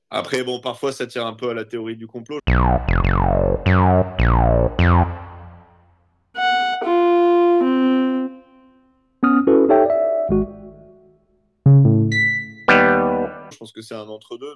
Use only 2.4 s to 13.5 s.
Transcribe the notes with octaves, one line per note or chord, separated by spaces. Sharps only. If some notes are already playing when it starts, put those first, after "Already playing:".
B1
F1
F#1
F#2
A#1
F2
F#5
F4
C4
B3 C#4 D#6 F6
C#4 E4 F#4 A4 B4
D#4 G4 A4 C#5 E5 G5
D5 E5
G#1 G#3 F#4
C#3
A2
B6
D#2 G3 B3